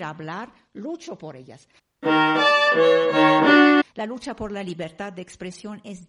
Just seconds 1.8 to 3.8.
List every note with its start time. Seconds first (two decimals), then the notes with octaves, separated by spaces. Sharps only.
2.04 D#3 A#4
2.38 D5 A5
2.75 E3 C#5
3.10 D#3 C#5
3.44 D4 F#4